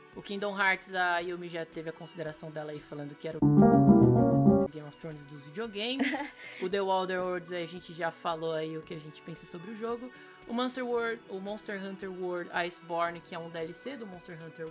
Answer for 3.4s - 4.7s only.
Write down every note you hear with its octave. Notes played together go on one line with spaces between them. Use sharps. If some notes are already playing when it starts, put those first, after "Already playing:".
D3
G3
A#3
C#3
G3 A#3 E4
B2
A#3 C#4
C#3
G3 C#4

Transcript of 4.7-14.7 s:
Game of Thrones dos videogames. o The Wilder Worlds a gente já falou aí o que a gente pensa sobre o jogo. O Monster World, o Monster Hunter World Iceborne, que é um DLC do Monster Hunter